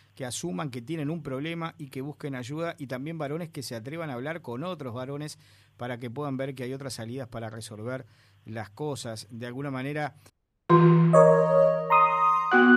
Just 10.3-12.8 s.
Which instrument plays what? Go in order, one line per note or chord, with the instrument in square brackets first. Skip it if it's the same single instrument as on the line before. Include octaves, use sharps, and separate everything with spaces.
[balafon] E3 F4
[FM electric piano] A#4 C#5 D#5
A#5 C6 D#6
[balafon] B3 F#4 F#5 [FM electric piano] F#6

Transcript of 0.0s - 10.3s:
que asuman que tienen un problema y que busquen ayuda y también varones que se atrevan a hablar con otros varones para que puedan ver que hay otras salidas para resolver las cosas. De alguna manera